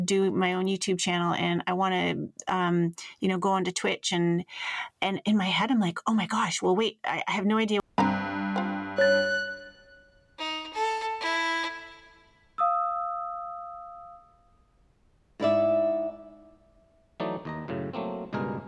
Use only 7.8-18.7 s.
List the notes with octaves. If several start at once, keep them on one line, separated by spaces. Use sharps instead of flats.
G2 C4 A#5 B5
C4 F4
C#5 F#6 A6
D#4
A4
E4
F5 D#6 E6
G#2 E4 D5 E5
E3 F#3 A3 D#4 D5
D#2 D#5 A#5
F#2 A2 C#3
F#3 A3 A#3 C4
C#2 G2 B2 G#3 G#4 A#4